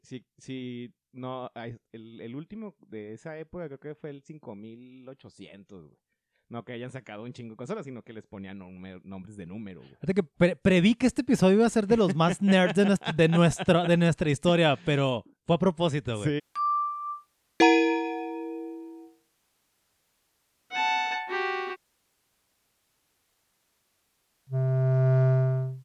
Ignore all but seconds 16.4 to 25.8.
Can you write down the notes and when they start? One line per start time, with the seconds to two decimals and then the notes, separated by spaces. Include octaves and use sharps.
16.55 D6
17.60 E4 A#4 F#5 A#5 D#7
20.71 F#5 A5
21.27 F#4 G4
24.50 C3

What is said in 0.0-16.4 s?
Sí, sí, no, el, el último de esa época creo que fue el 5800, güey. No que hayan sacado un chingo de consolas, sino que les ponían número- nombres de número, güey. Fíjate que pre- preví que este episodio iba a ser de los más nerds de, nuestra, de, nuestra, de nuestra historia, pero fue a propósito, güey.